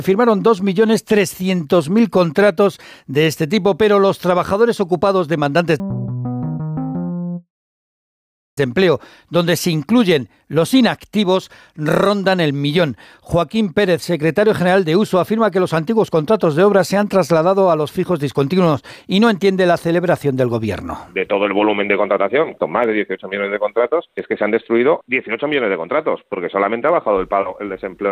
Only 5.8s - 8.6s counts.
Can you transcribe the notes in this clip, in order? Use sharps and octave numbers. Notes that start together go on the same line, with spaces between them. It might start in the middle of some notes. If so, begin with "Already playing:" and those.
Already playing: G3
B2
B2
B3
D#3
D#3
C4
F3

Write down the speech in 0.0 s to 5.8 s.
firmaron 2.300.000 contratos de este tipo, pero los trabajadores ocupados demandantes